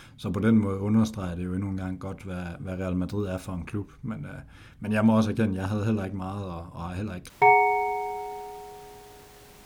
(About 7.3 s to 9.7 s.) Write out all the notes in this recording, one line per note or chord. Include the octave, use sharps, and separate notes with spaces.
G#4 F#5 A#5 C#7